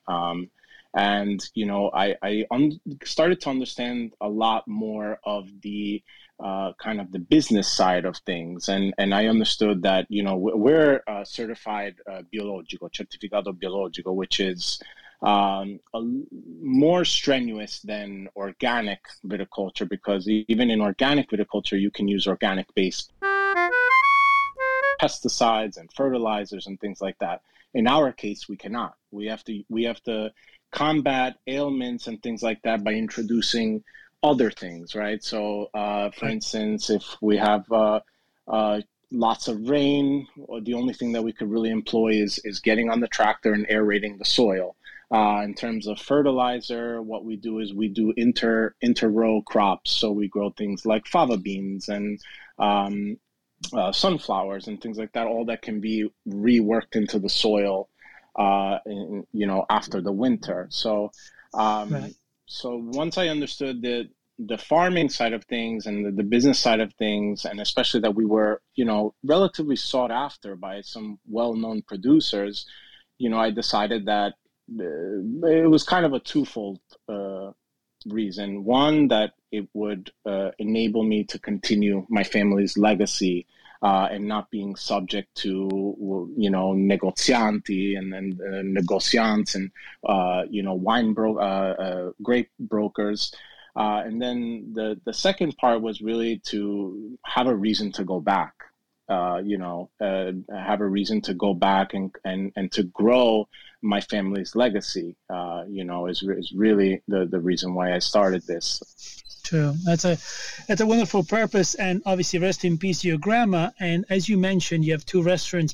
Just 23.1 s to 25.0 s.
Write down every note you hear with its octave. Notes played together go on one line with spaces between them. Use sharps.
G4
F4
B4
C6
C#6
C5
C#5